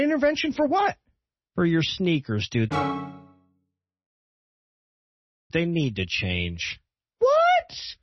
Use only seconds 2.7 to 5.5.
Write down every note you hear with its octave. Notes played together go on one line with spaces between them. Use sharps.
F#2 D3 C#4 E5 C#6 E6